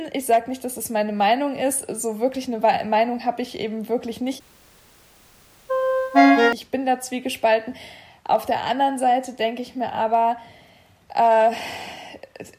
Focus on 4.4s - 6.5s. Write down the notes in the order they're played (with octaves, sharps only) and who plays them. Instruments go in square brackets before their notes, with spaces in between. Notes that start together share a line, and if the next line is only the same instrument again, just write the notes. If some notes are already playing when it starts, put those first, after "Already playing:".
[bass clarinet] C5
[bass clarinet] C#4 [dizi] F5
[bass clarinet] A#3 [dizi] A#4